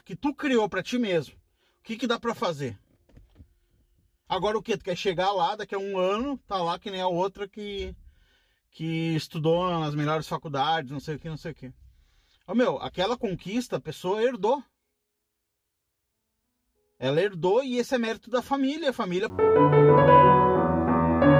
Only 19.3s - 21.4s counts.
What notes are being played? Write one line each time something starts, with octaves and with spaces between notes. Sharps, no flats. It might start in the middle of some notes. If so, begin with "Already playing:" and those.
Already playing: F#2
A4
D3 B4
A4
E2 B4
C#5
B4
F#3
E2
E2
D3 C#5